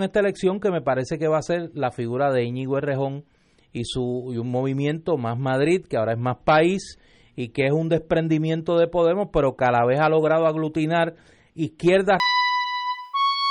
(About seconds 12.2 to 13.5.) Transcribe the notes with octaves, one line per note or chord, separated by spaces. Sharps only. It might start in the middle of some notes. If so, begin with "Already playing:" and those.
Already playing: B5
C#6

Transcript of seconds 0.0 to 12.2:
esta elección que me parece que va a ser la figura de Íñigo Errejón, y, su, y un movimiento más Madrid, que ahora es más país y que es un desprendimiento de Podemos, pero que a la vez ha logrado aglutinar izquierdas